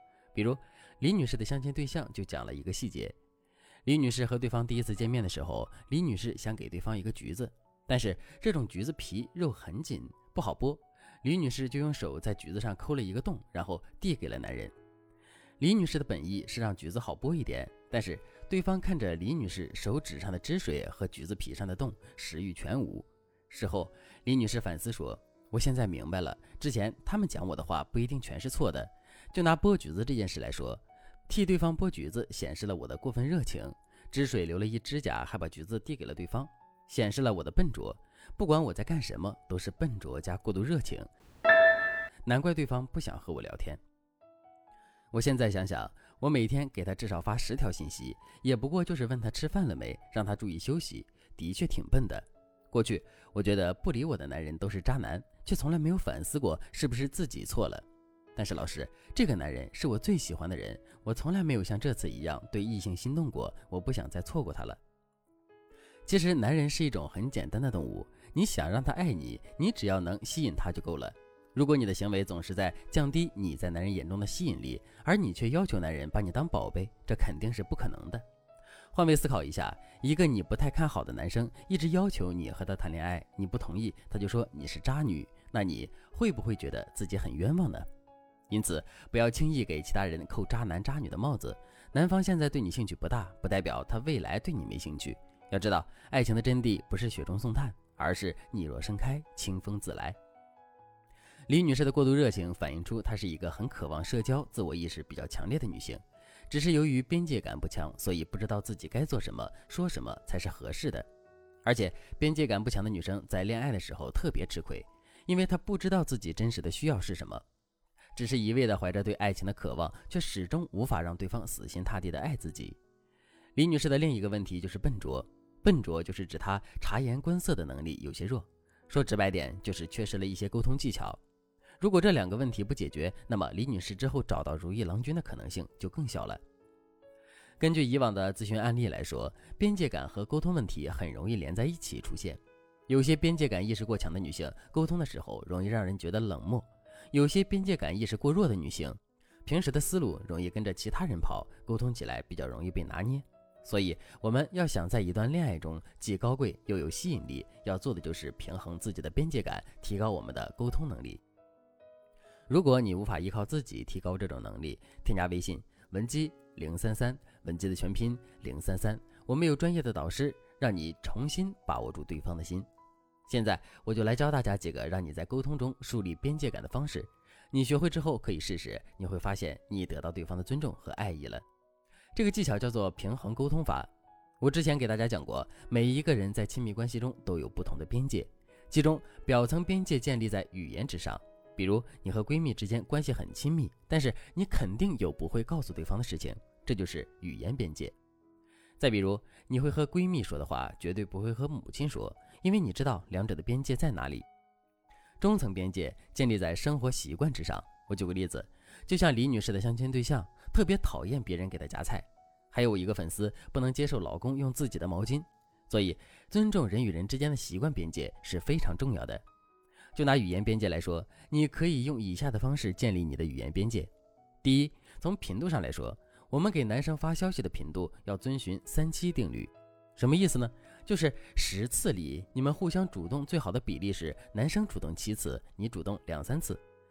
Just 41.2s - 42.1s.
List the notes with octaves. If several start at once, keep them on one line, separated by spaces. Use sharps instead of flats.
E5 A6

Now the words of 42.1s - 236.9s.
难怪对方不想和我聊天。我现在想想，我每天给他至少发十条信息，也不过就是问他吃饭了没，让他注意休息，的确挺笨的。过去我觉得不理我的男人都是渣男，却从来没有反思过是不是自己错了。但是老师，这个男人是我最喜欢的人，我从来没有像这次一样对异性心动过，我不想再错过他了。其实，男人是一种很简单的动物，你想让他爱你，你只要能吸引他就够了。如果你的行为总是在降低你在男人眼中的吸引力，而你却要求男人把你当宝贝，这肯定是不可能的。换位思考一下，一个你不太看好的男生一直要求你和他谈恋爱，你不同意，他就说你是渣女，那你会不会觉得自己很冤枉呢？因此，不要轻易给其他人扣渣男渣女的帽子。男方现在对你兴趣不大，不代表他未来对你没兴趣。要知道，爱情的真谛不是雪中送炭，而是你若盛开，清风自来。李女士的过度热情反映出她是一个很渴望社交、自我意识比较强烈的女性，只是由于边界感不强，所以不知道自己该做什么、说什么才是合适的。而且，边界感不强的女生在恋爱的时候特别吃亏，因为她不知道自己真实的需要是什么。只是一味的怀着对爱情的渴望，却始终无法让对方死心塌地的爱自己。李女士的另一个问题就是笨拙，笨拙就是指她察言观色的能力有些弱，说直白点就是缺失了一些沟通技巧。如果这两个问题不解决，那么李女士之后找到如意郎君的可能性就更小了。根据以往的咨询案例来说，边界感和沟通问题很容易连在一起出现。有些边界感意识过强的女性，沟通的时候容易让人觉得冷漠。有些边界感意识过弱的女性，平时的思路容易跟着其他人跑，沟通起来比较容易被拿捏。所以，我们要想在一段恋爱中既高贵又有吸引力，要做的就是平衡自己的边界感，提高我们的沟通能力。如果你无法依靠自己提高这种能力，添加微信文姬零三三，文姬的全拼零三三，我们有专业的导师，让你重新把握住对方的心。现在我就来教大家几个让你在沟通中树立边界感的方式，你学会之后可以试试，你会发现你得到对方的尊重和爱意了。这个技巧叫做平衡沟通法。我之前给大家讲过，每一个人在亲密关系中都有不同的边界，其中表层边界建立在语言之上，比如你和闺蜜之间关系很亲密，但是你肯定有不会告诉对方的事情，这就是语言边界。再比如，你会和闺蜜说的话，绝对不会和母亲说，因为你知道两者的边界在哪里。中层边界建立在生活习惯之上。我举个例子，就像李女士的相亲对象特别讨厌别人给她夹菜，还有我一个粉丝不能接受老公用自己的毛巾。所以，尊重人与人之间的习惯边界是非常重要的。就拿语言边界来说，你可以用以下的方式建立你的语言边界：第一，从频度上来说，我们给男生发消息的频度要遵循三七定律。什么意思呢？就是十次里，你们互相主动最好的比例是男生主动七次，你主动两三次。